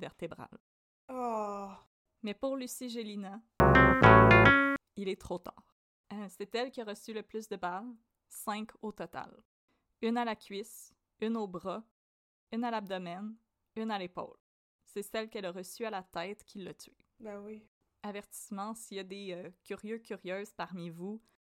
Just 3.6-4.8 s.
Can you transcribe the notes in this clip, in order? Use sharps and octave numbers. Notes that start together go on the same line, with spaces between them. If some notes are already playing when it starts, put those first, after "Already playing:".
Already playing: C#2 C3 F#3
C4
A1 A2 F#3 C#4
F4
C#4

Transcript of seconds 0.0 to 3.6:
vertébrale. Oh! Mais pour Lucie Gélina,